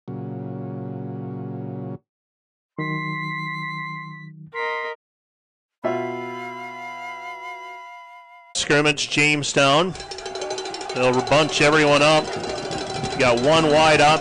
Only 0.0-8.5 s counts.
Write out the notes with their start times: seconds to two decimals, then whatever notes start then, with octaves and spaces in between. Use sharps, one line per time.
0.08 A#2 C#3 F#3
2.79 D#3 F#3 C6 B6
4.54 A#4 D#5 C6 B6
5.84 B2 F4 E5 F5 B5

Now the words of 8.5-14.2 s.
scrimmage, Jamestown. They'll bunch everyone up. Got one wide out.